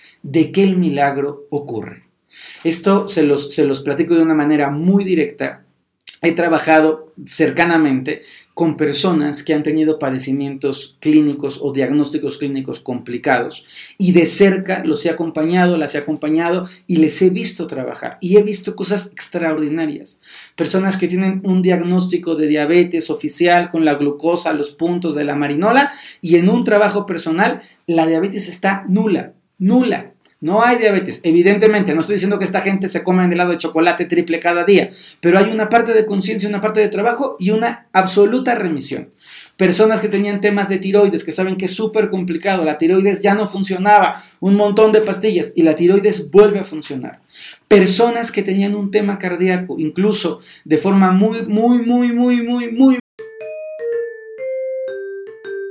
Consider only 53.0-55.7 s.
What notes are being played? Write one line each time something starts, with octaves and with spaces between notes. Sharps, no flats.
A4
D#5
A#4
A4
C5
G4
A4
G4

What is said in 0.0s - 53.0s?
de que el milagro ocurre. Esto se los, se los platico de una manera muy directa he trabajado cercanamente con personas que han tenido padecimientos clínicos o diagnósticos clínicos complicados y de cerca los he acompañado, las he acompañado y les he visto trabajar y he visto cosas extraordinarias. Personas que tienen un diagnóstico de diabetes oficial con la glucosa, los puntos de la marinola y en un trabajo personal la diabetes está nula, nula. No hay diabetes. Evidentemente, no estoy diciendo que esta gente se come helado de chocolate triple cada día, pero hay una parte de conciencia, una parte de trabajo y una absoluta remisión. Personas que tenían temas de tiroides, que saben que es súper complicado, la tiroides ya no funcionaba, un montón de pastillas y la tiroides vuelve a funcionar. Personas que tenían un tema cardíaco, incluso de forma muy, muy, muy, muy, muy, muy,